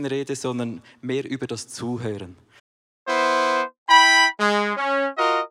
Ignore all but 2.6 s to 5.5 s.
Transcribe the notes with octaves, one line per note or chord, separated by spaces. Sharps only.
B3 E4 C5
E4 G5 B5
G#3
C#4
F4 F#4 A#4 D#5